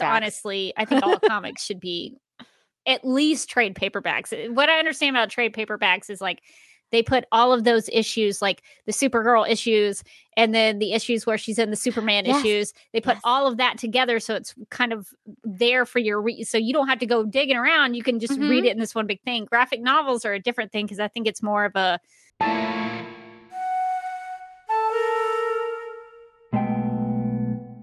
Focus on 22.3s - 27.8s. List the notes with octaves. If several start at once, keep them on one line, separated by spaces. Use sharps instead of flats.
F3 A3 A#3 E4 C#5 A5
F#5
A4 A5
A#4
B1 G#3 A3 B3 G5